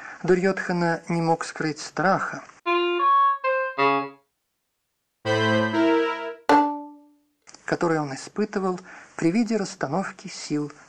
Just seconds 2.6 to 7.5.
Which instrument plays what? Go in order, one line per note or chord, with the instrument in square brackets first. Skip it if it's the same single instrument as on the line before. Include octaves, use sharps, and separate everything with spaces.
[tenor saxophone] F4
C#5
C5
C#3
[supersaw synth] A2 C5 B5 G6
E4 A#4
[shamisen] D4